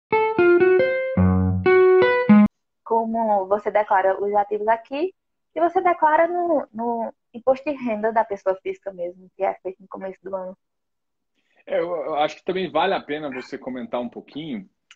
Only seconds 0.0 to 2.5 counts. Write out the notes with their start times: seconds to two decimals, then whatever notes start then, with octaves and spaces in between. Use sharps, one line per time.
0.12 A4
0.39 F4
0.60 F#4
0.79 C5
1.17 F#2
1.66 F#4
2.02 B4
2.29 G#3